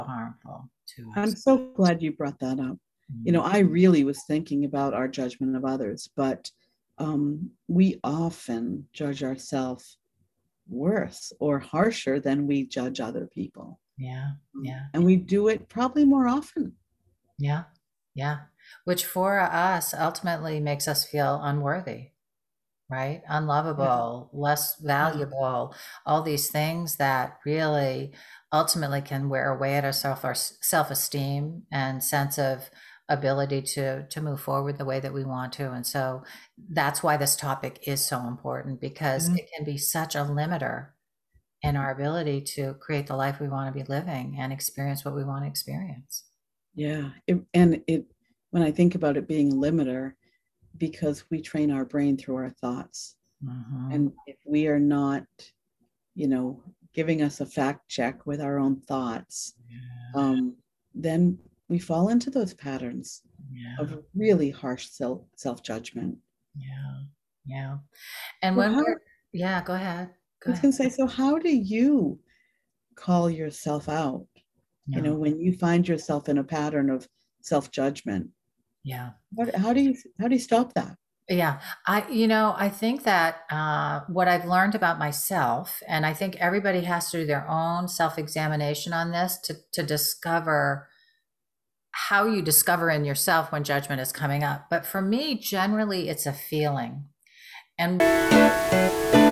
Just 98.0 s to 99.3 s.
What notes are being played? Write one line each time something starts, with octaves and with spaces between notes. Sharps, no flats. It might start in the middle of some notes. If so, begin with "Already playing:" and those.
Already playing: E4 F#4 A4
A3 D4 B4 E5
F#3
A3 D4 B4 E5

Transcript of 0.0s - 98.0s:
harmful to us. I'm so glad you brought that up. Mm-hmm. You know, I mm-hmm. really was thinking about our judgment of others, but um, we often judge ourselves worse or harsher than we judge other people. Yeah, um, yeah. And we do it probably more often. Yeah, yeah. Which for us ultimately makes us feel unworthy, right? Unlovable, yeah. less valuable, all these things that really ultimately can wear away at our self our self-esteem and sense of ability to to move forward the way that we want to and so that's why this topic is so important because mm-hmm. it can be such a limiter in our ability to create the life we want to be living and experience what we want to experience yeah it, and it when i think about it being a limiter because we train our brain through our thoughts mm-hmm. and if we are not you know giving us a fact check with our own thoughts, yeah. um, then we fall into those patterns yeah. of really harsh self self judgment. Yeah, yeah. And well, when we're yeah, go ahead. Go I was going to say, so how do you call yourself out? Yeah. You know, when you find yourself in a pattern of self judgment. Yeah. What, how do you how do you stop that? Yeah, I you know I think that uh, what I've learned about myself, and I think everybody has to do their own self examination on this to to discover how you discover in yourself when judgment is coming up. But for me, generally, it's a feeling. And